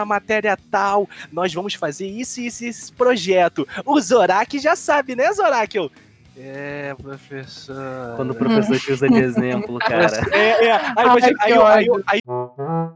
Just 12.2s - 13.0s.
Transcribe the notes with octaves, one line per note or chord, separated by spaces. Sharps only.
B2
C#3
E3